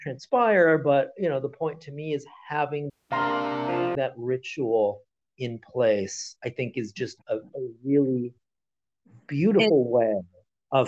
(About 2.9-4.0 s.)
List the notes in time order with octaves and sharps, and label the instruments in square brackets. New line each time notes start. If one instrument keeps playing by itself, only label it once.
[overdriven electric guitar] C3 G4 [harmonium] A#3 D4 [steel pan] F5 A#5 C6
[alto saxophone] F3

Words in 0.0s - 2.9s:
transpire but you know the point to me is having